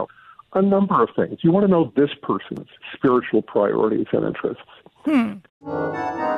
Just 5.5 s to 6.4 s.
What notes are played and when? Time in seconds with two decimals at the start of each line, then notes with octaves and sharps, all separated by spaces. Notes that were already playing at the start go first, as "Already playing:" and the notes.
5.64 F2 G#2 D#3 C#4 D4
5.93 E4 F#5 A5
6.17 G#3 B3 C4 D4 D#4 A#5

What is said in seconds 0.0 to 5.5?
know, a number of things. You want to know this person's spiritual priorities and interests, hmm.